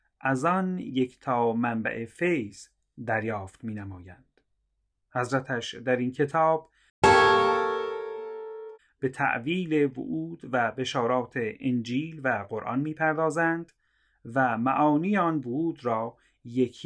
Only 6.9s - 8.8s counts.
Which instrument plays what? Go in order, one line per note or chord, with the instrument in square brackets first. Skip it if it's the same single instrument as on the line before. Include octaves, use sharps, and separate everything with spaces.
[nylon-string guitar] A#3 G4 [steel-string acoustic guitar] A4 A#4 [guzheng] C#5 [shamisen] A5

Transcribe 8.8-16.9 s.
به تعویل وعود و بشارات انجیل و قرآن می پردازند و معانی آن وعود را یک